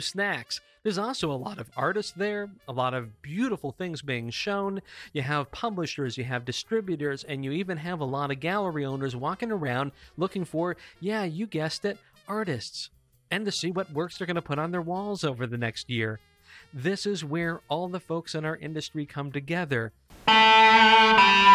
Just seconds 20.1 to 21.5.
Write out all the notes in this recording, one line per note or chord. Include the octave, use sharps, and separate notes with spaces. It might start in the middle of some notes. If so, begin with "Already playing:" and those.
A3
G3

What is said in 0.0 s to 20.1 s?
snacks. There's also a lot of artists there, a lot of beautiful things being shown. You have publishers, you have distributors, and you even have a lot of gallery owners walking around looking for, yeah, you guessed it, artists. and to see what works they're going to put on their walls over the next year. This is where all the folks in our industry come together.